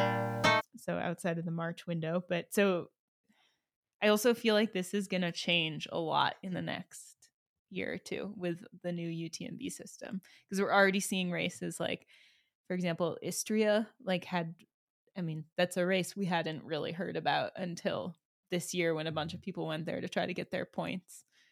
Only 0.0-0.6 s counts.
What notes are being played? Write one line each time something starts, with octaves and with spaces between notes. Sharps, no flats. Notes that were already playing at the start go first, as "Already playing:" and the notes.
Already playing: A#2 G3 D4
A3 D#4 A4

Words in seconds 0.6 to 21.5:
So outside of the March window. But so I also feel like this is going to change a lot in the next year or two with the new UTMB system because we're already seeing races like, for example, Istria, like had, I mean, that's a race we hadn't really heard about until this year when a bunch of people went there to try to get their points